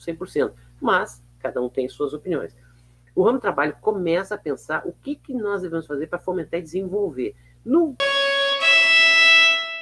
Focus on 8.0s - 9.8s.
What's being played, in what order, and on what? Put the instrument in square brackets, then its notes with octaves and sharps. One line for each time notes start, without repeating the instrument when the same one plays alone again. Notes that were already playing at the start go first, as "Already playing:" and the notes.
Already playing: [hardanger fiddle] C#5
E5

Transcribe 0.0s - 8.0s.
100%. Mas cada um tem suas opiniões. O ramo trabalho começa a pensar o que, que nós devemos fazer para fomentar e desenvolver. No